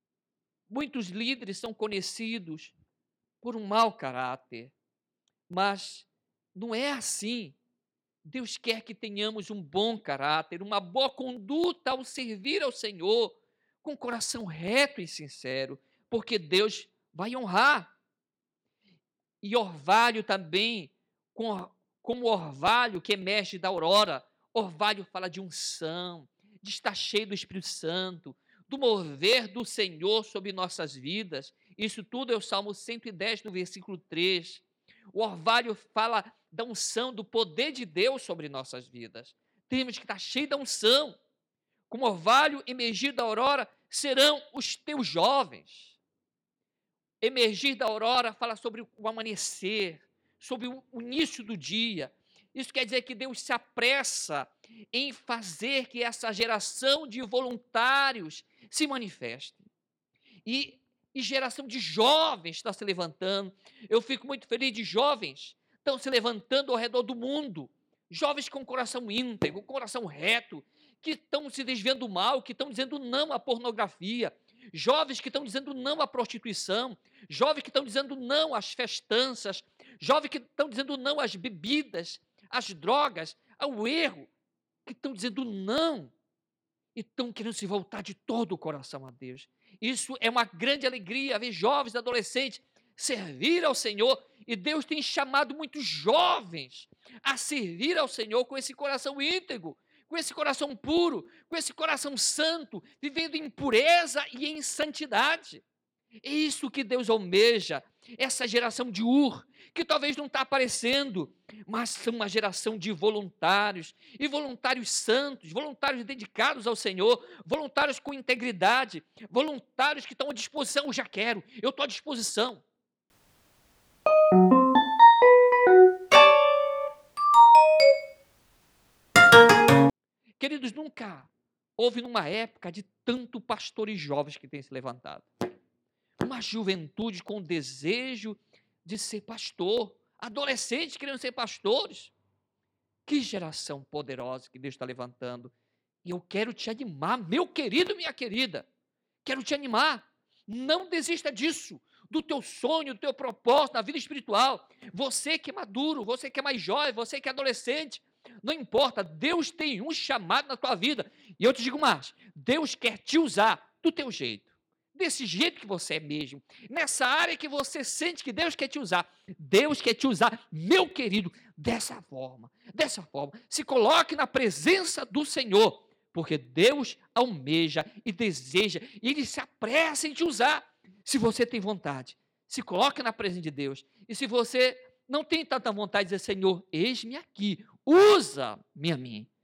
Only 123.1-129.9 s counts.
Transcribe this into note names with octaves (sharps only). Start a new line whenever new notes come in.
D#5
F#3
C4
A5
A#5
B4
B4
F#4
C#5 D5 A5
D6
A#5
D#5
C#5
F5
A#3
G#4
C#3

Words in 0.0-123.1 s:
muitos líderes são conhecidos por um mau caráter. Mas não é assim. Deus quer que tenhamos um bom caráter, uma boa conduta ao servir ao Senhor, com coração reto e sincero, porque Deus vai honrar. E orvalho também, como orvalho que emerge da aurora, orvalho fala de unção, de estar cheio do Espírito Santo, do mover do Senhor sobre nossas vidas. Isso tudo é o Salmo 110, no versículo 3. O orvalho fala da unção, do poder de Deus sobre nossas vidas. Temos que estar cheio da unção. Como orvalho emergir da aurora serão os teus jovens. Emergir da aurora fala sobre o amanhecer, sobre o início do dia. Isso quer dizer que Deus se apressa em fazer que essa geração de voluntários se manifeste. E e geração de jovens está se levantando. Eu fico muito feliz de jovens estão se levantando ao redor do mundo. Jovens com coração íntegro, com coração reto, que estão se desviando do mal, que estão dizendo não à pornografia. Jovens que estão dizendo não à prostituição. Jovens que estão dizendo não às festanças. Jovens que estão dizendo não às bebidas, às drogas, ao erro. Que estão dizendo não e estão querendo se voltar de todo o coração a Deus. Isso é uma grande alegria ver jovens e adolescentes servir ao Senhor e Deus tem chamado muitos jovens a servir ao Senhor com esse coração íntegro, com esse coração puro, com esse coração santo, vivendo em pureza e em santidade. É isso que Deus almeja, essa geração de Ur, que talvez não está aparecendo, mas são uma geração de voluntários, e voluntários santos, voluntários dedicados ao Senhor, voluntários com integridade, voluntários que estão à disposição, eu já quero, eu estou à disposição.